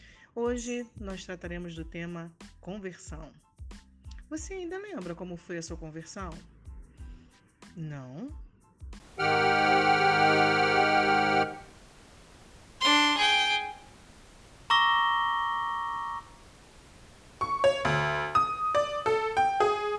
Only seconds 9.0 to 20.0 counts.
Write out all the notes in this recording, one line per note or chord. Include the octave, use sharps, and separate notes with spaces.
G#2 D#3 G4 F#5 G5 F6
D4 C6
G#4 G5
A#5 C#6 D6 E6 A#6 G7
C#6
C#5
D2
D#6
D5
A4
G5
G#4